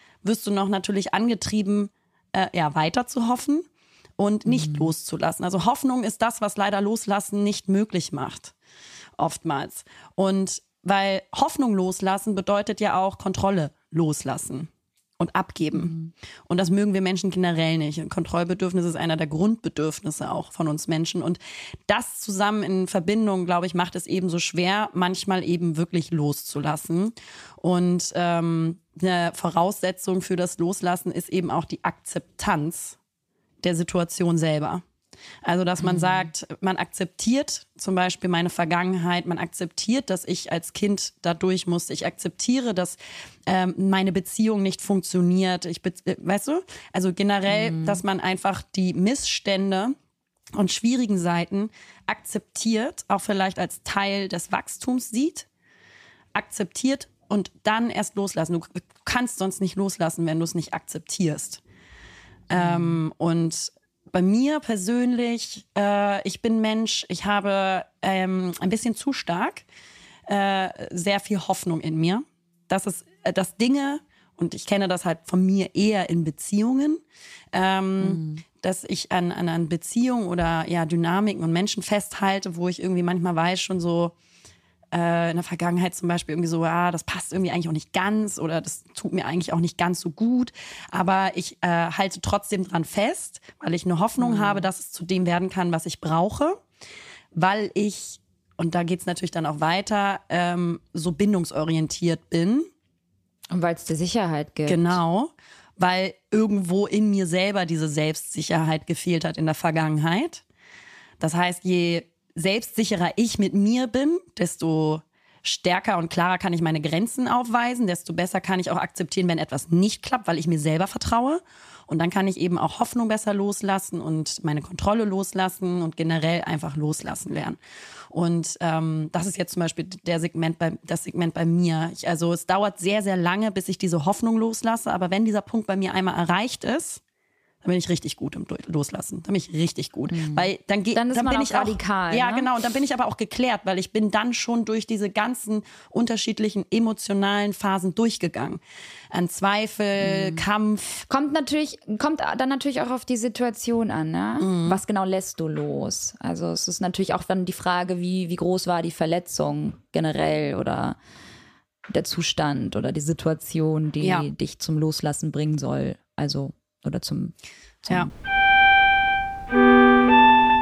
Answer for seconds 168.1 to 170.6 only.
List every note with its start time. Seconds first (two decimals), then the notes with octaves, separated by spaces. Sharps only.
168.28 G5
169.50 B3 G4
170.10 A5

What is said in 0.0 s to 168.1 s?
wirst du noch natürlich angetrieben, äh, ja, weiter zu hoffen und nicht mhm. loszulassen. Also Hoffnung ist das, was leider Loslassen nicht möglich macht. Oftmals. Und weil Hoffnung loslassen bedeutet ja auch Kontrolle loslassen. Und abgeben. Mhm. Und das mögen wir Menschen generell nicht. Kontrollbedürfnis ist einer der Grundbedürfnisse auch von uns Menschen. Und das zusammen in Verbindung, glaube ich, macht es eben so schwer, manchmal eben wirklich loszulassen. Und ähm, eine Voraussetzung für das Loslassen ist eben auch die Akzeptanz der Situation selber. Also, dass man mhm. sagt, man akzeptiert zum Beispiel meine Vergangenheit, man akzeptiert, dass ich als Kind da durch musste, ich akzeptiere, dass ähm, meine Beziehung nicht funktioniert. Ich, äh, weißt du? Also generell, mhm. dass man einfach die Missstände und schwierigen Seiten akzeptiert, auch vielleicht als Teil des Wachstums sieht, akzeptiert und dann erst loslassen. Du kannst sonst nicht loslassen, wenn du es nicht akzeptierst. Mhm. Ähm, und bei mir persönlich, äh, ich bin Mensch, ich habe ähm, ein bisschen zu stark äh, sehr viel Hoffnung in mir. Das ist, äh, dass Dinge, und ich kenne das halt von mir eher in Beziehungen, ähm, mhm. dass ich an, an, an Beziehungen oder ja, Dynamiken und Menschen festhalte, wo ich irgendwie manchmal weiß schon so, äh, in der Vergangenheit zum Beispiel irgendwie so, ah, das passt irgendwie eigentlich auch nicht ganz oder das tut mir eigentlich auch nicht ganz so gut. Aber ich äh, halte trotzdem dran fest, weil ich eine Hoffnung mhm. habe, dass es zu dem werden kann, was ich brauche, weil ich, und da geht's natürlich dann auch weiter, ähm, so bindungsorientiert bin. Und weil es dir Sicherheit gibt. Genau weil irgendwo in mir selber diese Selbstsicherheit gefehlt hat in der Vergangenheit. Das heißt, je selbstsicherer ich mit mir bin, desto stärker und klarer kann ich meine Grenzen aufweisen, desto besser kann ich auch akzeptieren, wenn etwas nicht klappt, weil ich mir selber vertraue. Und dann kann ich eben auch Hoffnung besser loslassen und meine Kontrolle loslassen und generell einfach loslassen lernen. Und ähm, das ist jetzt zum Beispiel der Segment bei, das Segment bei mir. Ich, also es dauert sehr, sehr lange, bis ich diese Hoffnung loslasse. Aber wenn dieser Punkt bei mir einmal erreicht ist, dann bin ich richtig gut im Loslassen. Dann bin ich richtig gut. Mhm. Weil dann geht, dann, ist dann man bin auch ich radikal. Auch, ja, ne? genau. Und dann bin ich aber auch geklärt, weil ich bin dann schon durch diese ganzen unterschiedlichen emotionalen Phasen durchgegangen. An Zweifel, mhm. Kampf. Kommt natürlich, kommt dann natürlich auch auf die Situation an, ne? Mhm. Was genau lässt du los? Also es ist natürlich auch dann die Frage, wie, wie groß war die Verletzung generell oder der Zustand oder die Situation, die ja. dich zum Loslassen bringen soll. Also oder zum, zum ja.